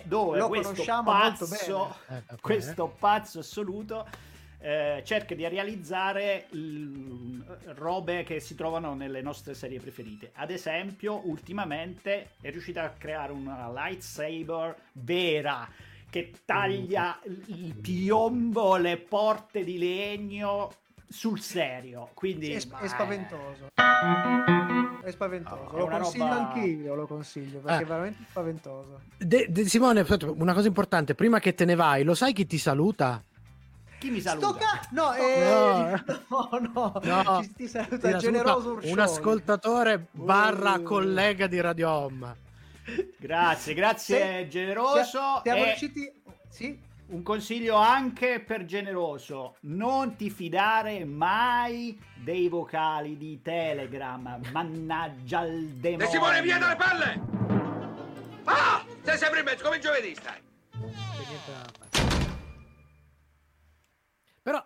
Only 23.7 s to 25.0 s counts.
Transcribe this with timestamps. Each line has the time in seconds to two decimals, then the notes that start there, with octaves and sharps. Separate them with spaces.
23.78 B3 D#5 F#5
24.02 F3
24.25 B3
24.48 F3
24.70 B3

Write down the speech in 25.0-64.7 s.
è spaventoso. è lo una consiglio roba- anch'io, lo consiglio perché Eh. è veramente spaventoso. De- De- Simone, aspetta, una cosa importante, prima che te ne vai, lo sai chi ti saluta? Chi mi saluta? ca- no, eh, no, no, No, Ci- ti saluta Ti generoso saluta Urscioli. un ascoltatore barra Uh. collega di Radio Home. Grazie, grazie Se- generoso. Sia- Siamo e riusciti... Sì? Un consiglio anche per generoso: non ti fidare mai dei vocali di Telegram. Mannaggia il demonio. De Simone, via dalle palle! Ah! Sei sempre in mezzo, come giovedì stai. Però